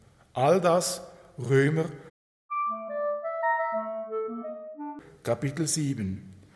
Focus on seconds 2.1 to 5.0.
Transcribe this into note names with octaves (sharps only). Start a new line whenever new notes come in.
D6
A3
D5
E5
A#5
E5
A3
A4
A#3
D#5
D4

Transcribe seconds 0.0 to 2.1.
All das Römer